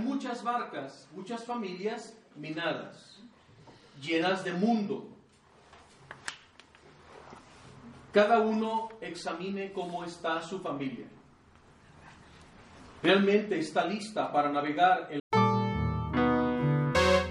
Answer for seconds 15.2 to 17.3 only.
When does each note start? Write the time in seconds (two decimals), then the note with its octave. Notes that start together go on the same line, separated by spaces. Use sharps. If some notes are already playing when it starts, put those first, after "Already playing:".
15.33 A#2 G3 A4 D6
15.69 D#2 A2
16.13 B2 B3 D#4
16.59 D3 E4
16.95 E2 F#3 C5 C#5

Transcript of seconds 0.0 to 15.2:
muchas barcas, muchas familias minadas, llenas de mundo. Cada uno examine cómo está su familia realmente está lista para navegar en